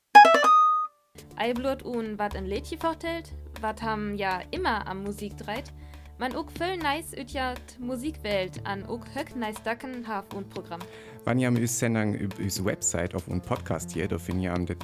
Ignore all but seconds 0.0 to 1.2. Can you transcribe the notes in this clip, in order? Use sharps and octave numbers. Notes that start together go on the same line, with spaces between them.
G#5
E5
D5
D#6